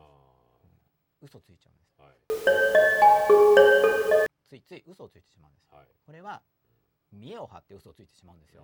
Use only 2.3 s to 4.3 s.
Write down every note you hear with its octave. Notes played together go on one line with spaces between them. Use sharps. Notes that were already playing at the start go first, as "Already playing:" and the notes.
Already playing: A4
C#5
D#5
G#5
G#4
C#5
A4
D#5